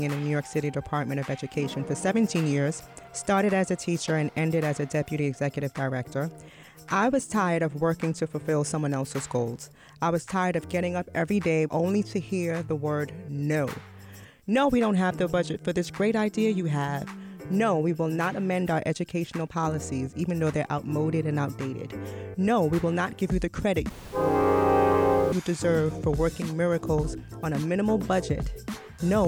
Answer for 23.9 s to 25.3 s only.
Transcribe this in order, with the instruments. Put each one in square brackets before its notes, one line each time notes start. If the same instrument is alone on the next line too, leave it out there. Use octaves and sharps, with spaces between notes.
[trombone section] F#2 D#3 G4 G#4 C5